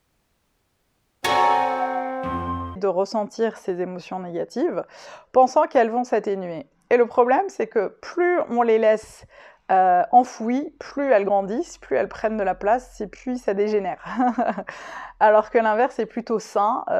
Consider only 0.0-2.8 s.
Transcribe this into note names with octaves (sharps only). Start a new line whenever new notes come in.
C4 F#4 A4 C#5 D5 F#5 G#5 A#5
F2 F3 C6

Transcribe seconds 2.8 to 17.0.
de ressentir ces émotions négatives, pensant qu'elles vont s'atténuer. Et le problème, c'est que plus on les laisse euh, enfouies, plus elles grandissent, plus elles prennent de la place, et puis ça dégénère. Alors que l'inverse est plutôt sain,